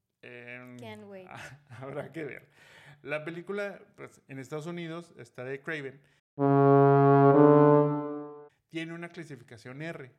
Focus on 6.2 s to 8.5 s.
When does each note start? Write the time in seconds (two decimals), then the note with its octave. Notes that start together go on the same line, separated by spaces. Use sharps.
6.40 C#3
7.35 D3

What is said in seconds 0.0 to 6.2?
Can't wait. habrá que ver. La película, pues en Estados Unidos, está de Craven,